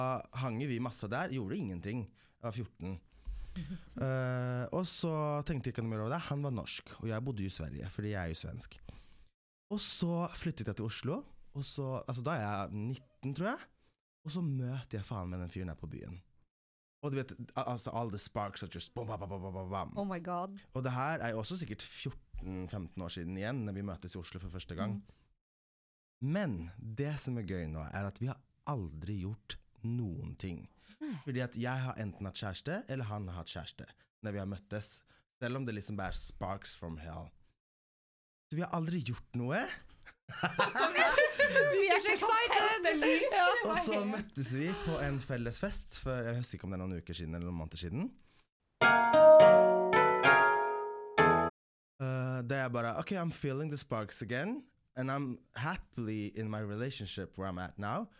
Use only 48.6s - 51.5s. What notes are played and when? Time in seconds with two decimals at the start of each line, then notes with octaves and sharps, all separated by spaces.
48.81 A#3 F5 F#5 G#5
49.13 D#4
49.40 F#3 A#3
49.93 A4 B4
50.23 G#4 A#4 C#5 F5 G5 G#5
51.18 E2 G#4 A4